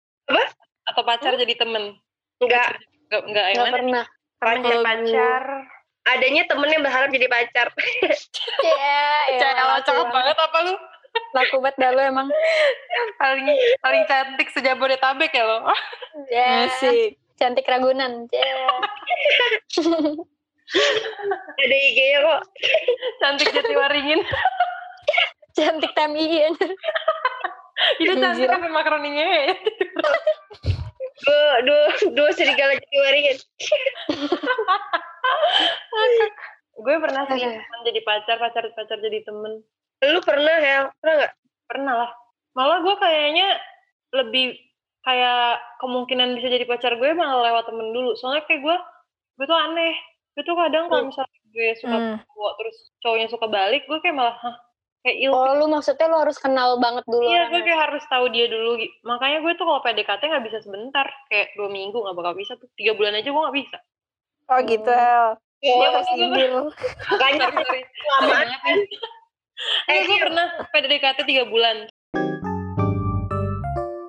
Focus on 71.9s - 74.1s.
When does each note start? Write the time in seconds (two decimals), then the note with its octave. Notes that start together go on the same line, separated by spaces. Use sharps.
72.14 D#3 F#3 C4 G4 G#6
72.42 F#2 G#4 A5
72.77 G#1 F#2 G#3 D4 G4 D6
73.31 G1 G3 G#3 D5 E6
73.61 C#2 F5
73.76 F4 D5